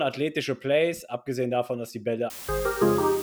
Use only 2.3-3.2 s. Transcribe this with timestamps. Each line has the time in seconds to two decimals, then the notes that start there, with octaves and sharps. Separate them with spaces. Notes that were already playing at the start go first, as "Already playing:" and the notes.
2.48 G1 G#4 C5
2.65 G4 A#4
2.81 F2 C#3 F3 G#3 F4 G#4
2.98 D#4 G4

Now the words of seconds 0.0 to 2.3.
athletische Plays, abgesehen davon, dass die Bälle